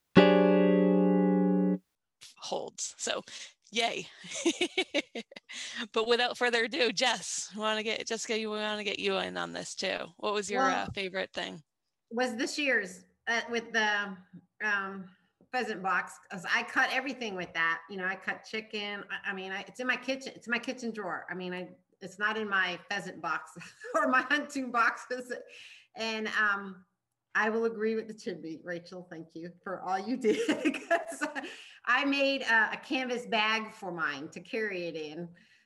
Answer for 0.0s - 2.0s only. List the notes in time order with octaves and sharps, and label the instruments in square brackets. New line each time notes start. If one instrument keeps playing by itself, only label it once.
[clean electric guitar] F#3 D4 G4 G#4 C5 D5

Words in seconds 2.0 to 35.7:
holds. So yay. but without further ado, Jess, want to get Jessica, you want to get you in on this too. What was your uh, favorite thing? Was the shears uh, with the um, pheasant box because I cut everything with that. You know, I cut chicken. I, I mean, I, it's in my kitchen. It's my kitchen drawer. I mean, I it's not in my pheasant box or my hunting boxes. And um, I will agree with the chimney, Rachel. Thank you for all you did. I made a, a, canvas bag for mine to carry it in,